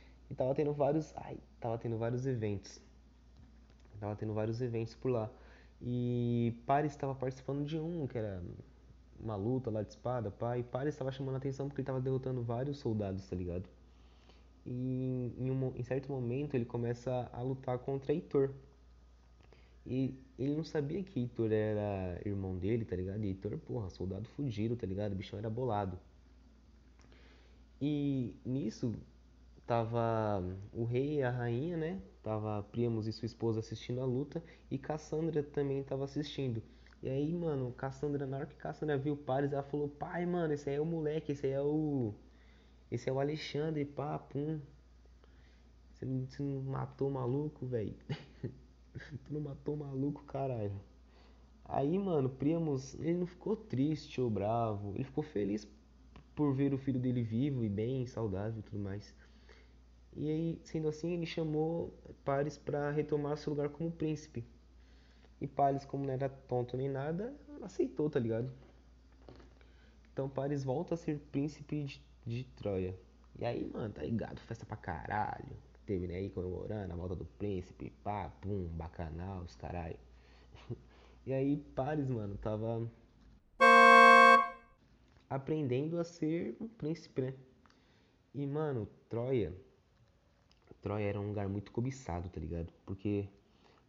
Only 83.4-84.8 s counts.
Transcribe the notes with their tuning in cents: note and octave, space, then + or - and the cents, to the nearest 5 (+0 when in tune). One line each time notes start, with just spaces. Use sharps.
A#3 +0 C5 +10 C#6 +0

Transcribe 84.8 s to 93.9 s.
aprendendo a ser um príncipe, né? E, mano, Troia Troia era um lugar muito cobiçado, tá ligado? Porque